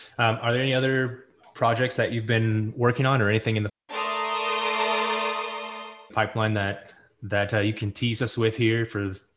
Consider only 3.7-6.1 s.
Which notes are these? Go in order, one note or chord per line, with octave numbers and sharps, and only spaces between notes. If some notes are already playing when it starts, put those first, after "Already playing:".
A3 A#4 D5 A5 C6 D#6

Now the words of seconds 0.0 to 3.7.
Um, are there any other projects that you've been working on, or anything in the